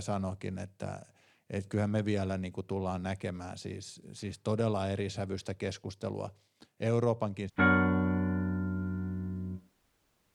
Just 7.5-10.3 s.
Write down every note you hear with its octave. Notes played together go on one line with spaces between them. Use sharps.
F#2 B3 D4 A#4 C#5 F#5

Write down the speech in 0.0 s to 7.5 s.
sanokin, että, että kyllähän me vielä niin kuin tullaan näkemään siis, siis todella eri sävystä keskustelua Euroopankin